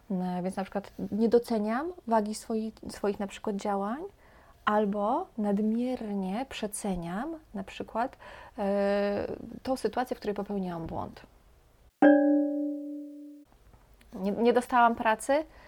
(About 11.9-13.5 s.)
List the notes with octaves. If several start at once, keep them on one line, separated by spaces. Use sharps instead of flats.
D4 C#5 D5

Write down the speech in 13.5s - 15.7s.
Nie, nie dostałam pracy,